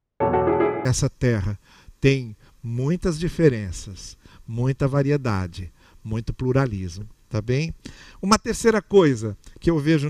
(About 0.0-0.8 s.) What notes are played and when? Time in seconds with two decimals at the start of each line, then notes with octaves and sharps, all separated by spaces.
0.20 E2 B2 F#3 A4 C#5
0.33 F#4 A4
0.47 E4 G#4
0.60 E4 G#4